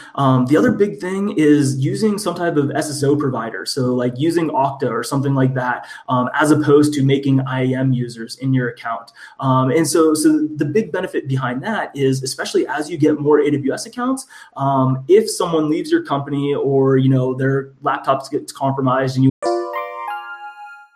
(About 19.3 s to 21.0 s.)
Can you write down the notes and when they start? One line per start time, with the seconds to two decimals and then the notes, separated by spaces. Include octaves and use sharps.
19.43 F4 B4 D5
19.73 A#5 C6 D6
20.08 G#5 F6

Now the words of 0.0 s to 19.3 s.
Um, the other big thing is using some type of SSO provider. So like using Okta or something like that, um, as opposed to making IAM users in your account. Um, and so, so the big benefit behind that is, especially as you get more AWS accounts, um, if someone leaves your company or you know their laptops gets compromised and you